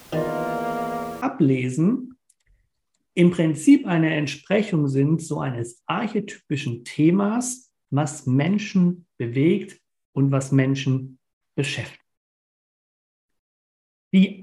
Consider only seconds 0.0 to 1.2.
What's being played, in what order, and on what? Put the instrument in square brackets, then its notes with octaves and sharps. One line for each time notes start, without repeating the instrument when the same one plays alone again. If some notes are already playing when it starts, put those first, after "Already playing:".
[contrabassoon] E2 [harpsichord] D#3 [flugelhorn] A#3 [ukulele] F4 D5 D#5